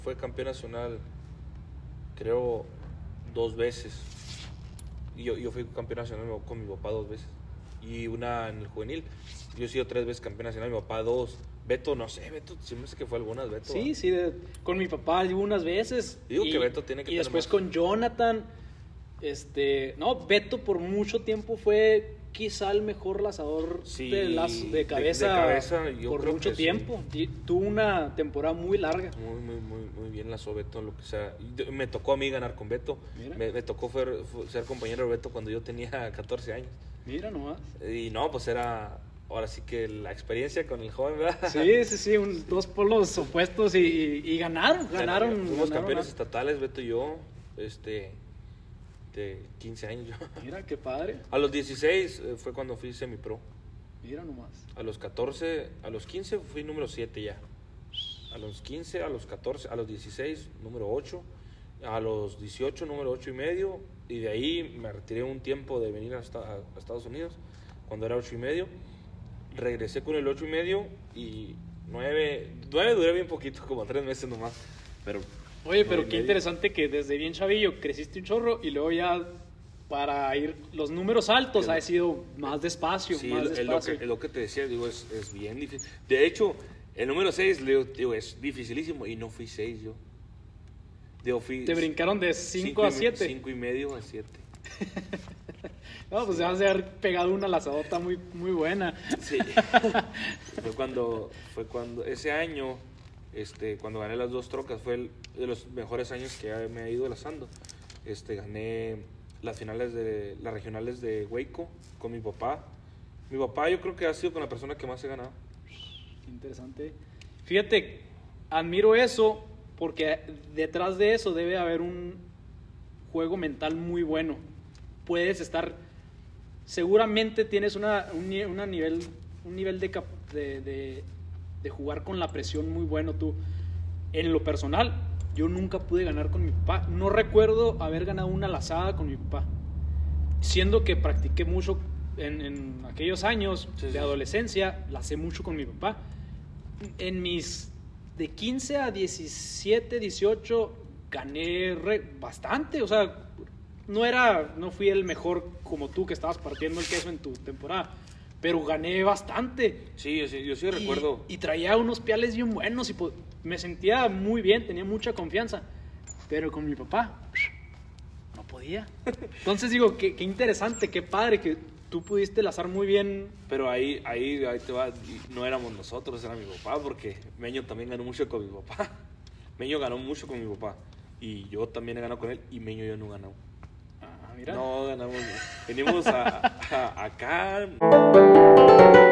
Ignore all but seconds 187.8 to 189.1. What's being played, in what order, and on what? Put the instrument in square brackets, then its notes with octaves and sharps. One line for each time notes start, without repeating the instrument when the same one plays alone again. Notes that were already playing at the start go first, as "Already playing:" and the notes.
Already playing: [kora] E3 A3
D4
G3 G4
E3
C4
A4
F#3 A#4
B4